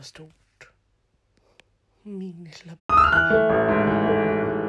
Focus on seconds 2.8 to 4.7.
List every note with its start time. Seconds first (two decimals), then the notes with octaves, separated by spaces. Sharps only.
2.89 D#6
2.97 E6
3.04 F6
3.12 E3 F#6
3.30 A3
3.50 A1
3.69 G#2
3.87 E3
4.06 A3
4.25 A1
4.42 G#2